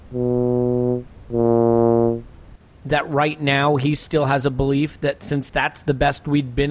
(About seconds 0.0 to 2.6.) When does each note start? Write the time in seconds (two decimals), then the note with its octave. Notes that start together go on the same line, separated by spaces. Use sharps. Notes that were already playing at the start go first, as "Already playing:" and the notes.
0.14 B2
1.33 A#2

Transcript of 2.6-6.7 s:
that right now he still has a belief that since that's the best we'd been